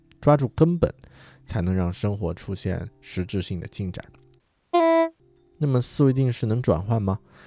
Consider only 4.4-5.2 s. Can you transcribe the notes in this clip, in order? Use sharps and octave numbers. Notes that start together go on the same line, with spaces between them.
F4
E4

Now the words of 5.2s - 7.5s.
那么思维定式能转换吗？